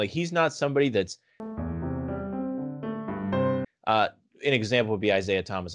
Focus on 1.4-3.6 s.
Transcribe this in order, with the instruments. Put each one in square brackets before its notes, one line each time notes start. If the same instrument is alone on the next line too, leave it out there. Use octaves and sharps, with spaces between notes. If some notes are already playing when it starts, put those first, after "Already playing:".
Already playing: [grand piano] A3
E2
C3
G3
C4
D3
A3
G2
C3 C5